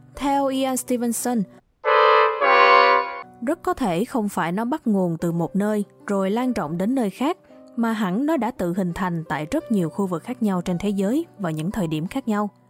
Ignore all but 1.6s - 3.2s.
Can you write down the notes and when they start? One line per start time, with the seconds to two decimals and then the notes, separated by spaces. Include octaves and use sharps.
1.85 G#4 A4 B4 C5 D5
2.42 C4 F4 G4 B4 C#5